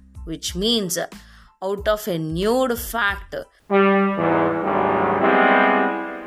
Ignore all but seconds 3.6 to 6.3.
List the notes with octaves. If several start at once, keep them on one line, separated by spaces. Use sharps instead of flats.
G3
E2 G#2 E3
G#1 D2 G#2 F#3 G3
G3 G#3 B3 C4 E4 G4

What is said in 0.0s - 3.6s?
which means out of a nude fact,